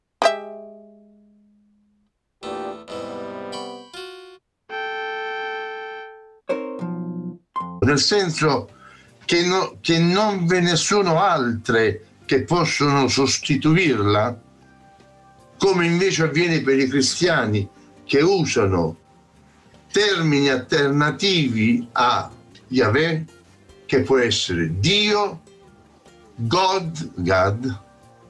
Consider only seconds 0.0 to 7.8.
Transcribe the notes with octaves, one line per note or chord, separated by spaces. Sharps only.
G#3 G4 E5
E2 A#2 A3 D4 G4
E2 G#2 C3 E3 G3 B3
G5 B5 C#6
F4 F#4
A4 G5
C4 D#4 A#4 C5 C#5
B1 F3
F2 C6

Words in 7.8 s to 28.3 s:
Nel senso che, no, che non ve ne sono altre che possono sostituirla, come invece avviene per i cristiani che usano termini alternativi a Yahweh, che può essere Dio, God, God,